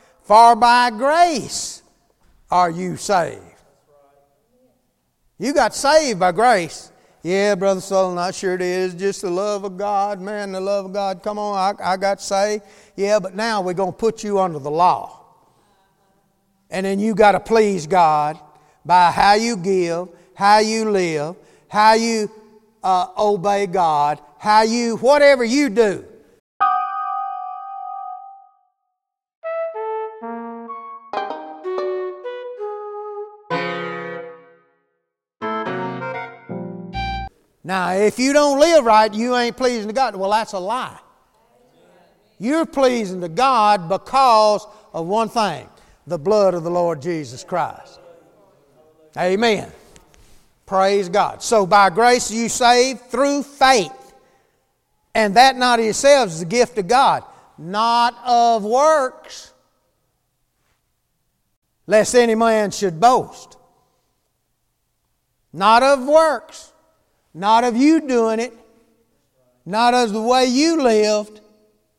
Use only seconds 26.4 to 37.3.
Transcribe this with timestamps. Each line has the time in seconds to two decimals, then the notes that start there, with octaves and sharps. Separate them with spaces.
26.61 F#5 G5 D6 D#6
29.44 E5
29.75 A4
30.22 A#3
30.68 C#6
31.13 G#3 G4
31.30 D#4
31.64 F#4
31.78 D5
32.24 B4
32.58 G#4
33.50 C#3 F3 B4
35.42 A3 E4 A4 C6
35.66 C3 F#3 A#3 F#4
36.01 A#4 C5
36.14 A#4 F5 F#5
36.49 A#2 F3 G3
36.94 A#1 G5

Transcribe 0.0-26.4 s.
For by grace are you saved. You got saved by grace. Yeah, Brother Sutherlin, I sure it is. Just the love of God, man, the love of God. Come on, I, I got saved. Yeah, but now we're going to put you under the law. And then you got to please God by how you give, how you live, how you uh, obey God, how you, whatever you do.